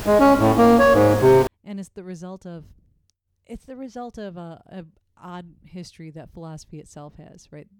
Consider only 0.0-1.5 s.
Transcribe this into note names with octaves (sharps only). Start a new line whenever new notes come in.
G#3
C#4
A2
A#3
C#5
G#2
C3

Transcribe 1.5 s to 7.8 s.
And it's the result of it's the result of a, a odd history that philosophy itself has, right?